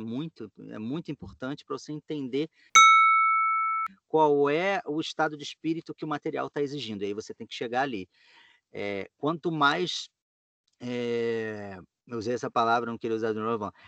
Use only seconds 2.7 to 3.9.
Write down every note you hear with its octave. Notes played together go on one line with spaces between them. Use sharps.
E6 C#7